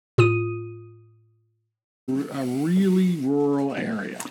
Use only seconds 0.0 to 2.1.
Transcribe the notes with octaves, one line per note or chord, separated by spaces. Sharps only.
A2 F4 D#6 D#7